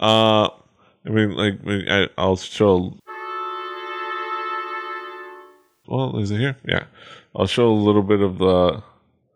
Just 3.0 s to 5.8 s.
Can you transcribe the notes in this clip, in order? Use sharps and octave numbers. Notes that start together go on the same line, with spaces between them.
D4 F4 F#4 G#4 A4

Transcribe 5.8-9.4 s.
Well, is it here? Yeah, I'll show a little bit of the,